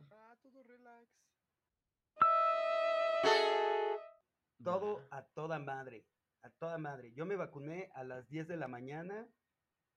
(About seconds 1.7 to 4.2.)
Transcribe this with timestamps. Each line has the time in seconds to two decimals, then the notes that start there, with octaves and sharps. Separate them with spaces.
2.22 D#5 E5 E6
3.23 F#4 G#4 A4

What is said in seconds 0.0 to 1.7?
relax. Ah, todo relax.